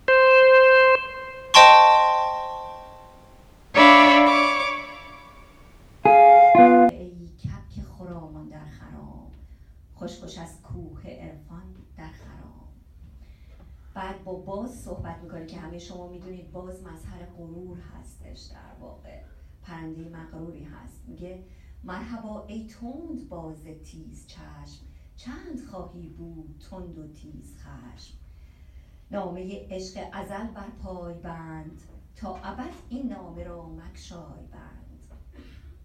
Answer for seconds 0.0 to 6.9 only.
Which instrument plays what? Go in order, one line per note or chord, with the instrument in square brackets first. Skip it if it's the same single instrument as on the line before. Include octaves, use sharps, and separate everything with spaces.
[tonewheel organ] C5
[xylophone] C5 D#5 G5 A5 C6 C#6
[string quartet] D4 C#5 D5 E5 F5 B5
C#5 D6
[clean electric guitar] G#4 [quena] F5
[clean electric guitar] B3 F4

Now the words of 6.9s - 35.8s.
ای کپک خرامان در خرام خوش خوش از کوه عرفان در خرام بعد با باز صحبت می‌کنه که همه شما می‌دونید باز مظهر غرور هستش در واقع. پرنده مغروری هست. میگه مرحبا ای تند باز تیز چشم. چند خواهی بود تند و تیز خشم. نامه عشق ازل بر پای بند تا ابد این نامه را مکشای بند.